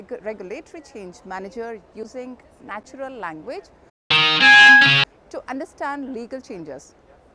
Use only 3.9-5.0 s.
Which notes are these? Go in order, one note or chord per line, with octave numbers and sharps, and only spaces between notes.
D#3
C4 G#5
C#3 C#4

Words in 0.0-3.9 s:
regulatory change manager using natural language